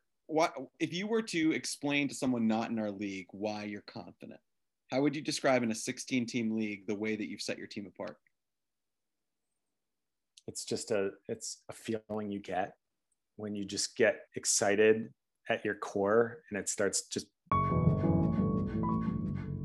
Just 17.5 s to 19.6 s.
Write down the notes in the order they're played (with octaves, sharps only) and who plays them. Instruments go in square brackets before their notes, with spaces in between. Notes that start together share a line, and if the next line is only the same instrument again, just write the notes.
[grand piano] F#1 C#6
E2 B2
G1
F#2 E3
A1
G2 D3
B1
A2 E3
B5
A1 C#6
G2 D3
F#1
D3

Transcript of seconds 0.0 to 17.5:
what if you were to explain to someone not in our league why you're confident? How would you describe in a 16 team league the way that you've set your team apart? It's just a it's a feeling you get when you just get excited at your core and it starts just